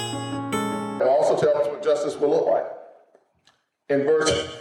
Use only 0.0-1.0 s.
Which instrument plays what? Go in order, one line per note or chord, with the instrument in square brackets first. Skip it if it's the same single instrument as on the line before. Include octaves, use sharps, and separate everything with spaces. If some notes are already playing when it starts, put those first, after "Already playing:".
Already playing: [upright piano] A#2 [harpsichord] G#4
[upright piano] C#4
C#4
[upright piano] G#3 [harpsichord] A4
[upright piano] C#4